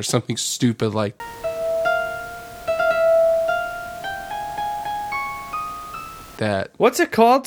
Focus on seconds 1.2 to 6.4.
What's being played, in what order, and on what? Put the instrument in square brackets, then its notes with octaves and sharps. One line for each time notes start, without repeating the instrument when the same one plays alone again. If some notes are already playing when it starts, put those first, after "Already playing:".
Already playing: [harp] A#4
E5
F5
E5
F5
E5
F5
G5
G#5
G#5
G#5
C#6
D#6
E6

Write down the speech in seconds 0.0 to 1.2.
something stupid like